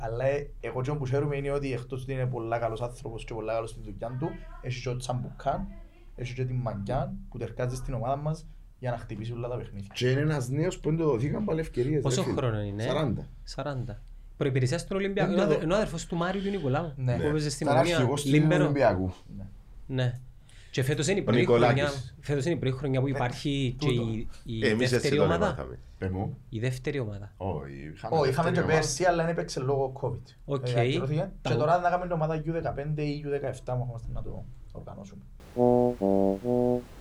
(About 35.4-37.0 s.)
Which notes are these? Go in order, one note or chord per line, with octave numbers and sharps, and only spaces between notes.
B2
G2
B2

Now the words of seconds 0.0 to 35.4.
Αλλά ε, εγώ και που ξέρουμε είναι ότι εκτός ότι είναι πολλά καλός άνθρωπος και πολλά καλός στην δουλειά του, έχει και ο τσαμπουκάν, έχει και την μαγκιάν που ταιρκάζει στην ομάδα μας για να χτυπήσει όλα τα παιχνίδια. Και είναι ένας νέος που δεν το δοθήκαν πάλι ευκαιρίες. Πόσο ρε φίλε. χρόνο είναι; 40. 40. Προϋπηρεσία στον Ολυμπιακό. Δεν το Είναι ο δω. αδε- Είναι ο αδερφός του Μάριου του Νικολάου. Ναι. Που έπαιζε στην Ήταν Ομόνοια. αρχηγός του Λίμπερο. Ολυμπιακού. Ναι. Και φέτος είναι η Ο πρώτη Νικολάκης. χρονιά, φέτος είναι η πρώτη χρονιά που υπάρχει και τούτο. η, η Εμείς έτσι δεύτερη τον ομάδα. έμαθαμε. Πες μου. Η δεύτερη ομάδα. Όχι, Όχι, είχαμε και δεύτερη πέρσι, αλλά δεν έπαιξε λόγω COVID. Οκ. Ε, ακυρώθηκε. Τα- Και τώρα να κάνουμε την ομάδα U15 ή U17 μου είμαστε να το οργανώσουμε.